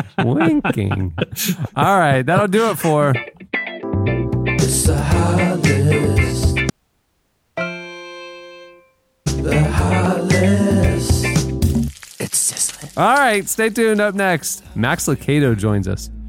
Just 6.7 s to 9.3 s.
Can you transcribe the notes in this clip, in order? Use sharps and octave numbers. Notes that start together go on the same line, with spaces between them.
F3 C5 E5 F6 D7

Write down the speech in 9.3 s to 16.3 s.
the hot list. It's sizzling. All right, stay tuned. Up next, Max Lucado joins us.